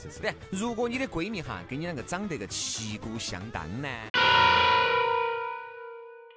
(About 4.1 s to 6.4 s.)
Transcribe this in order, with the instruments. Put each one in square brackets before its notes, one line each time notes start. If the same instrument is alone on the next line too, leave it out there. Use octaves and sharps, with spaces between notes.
[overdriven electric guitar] A#4 B4